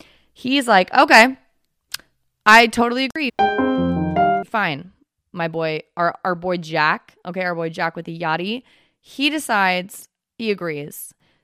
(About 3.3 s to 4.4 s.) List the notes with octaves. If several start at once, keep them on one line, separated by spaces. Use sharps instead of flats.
G#3 G5
C4
F2
D#3
G3 F5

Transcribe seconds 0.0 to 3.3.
he's like, okay, I totally agree.